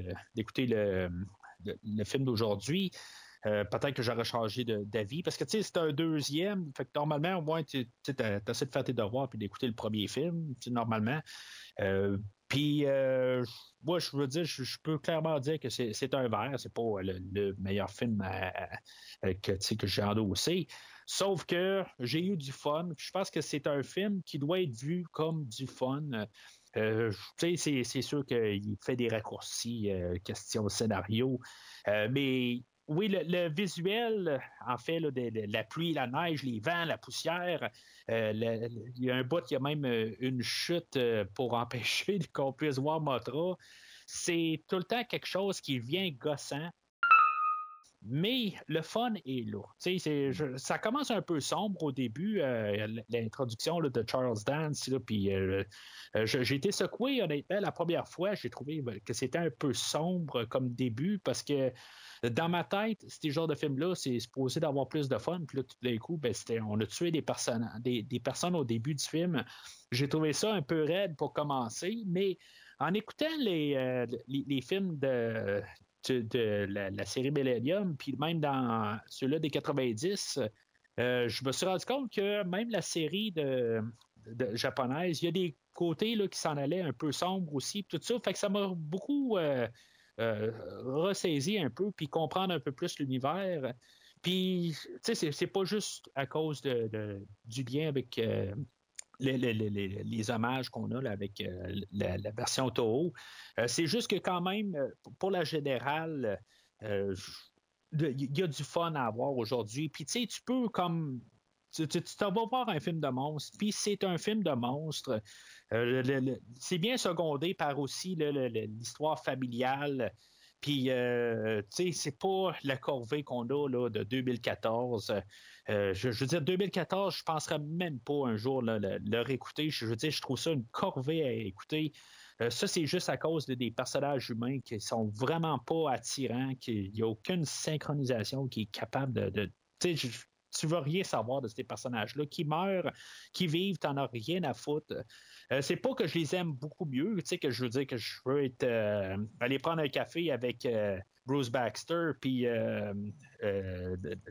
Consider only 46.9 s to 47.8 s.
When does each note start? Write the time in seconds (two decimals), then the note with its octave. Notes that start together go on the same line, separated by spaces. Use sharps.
47.03 F6
47.11 E6
47.19 D#6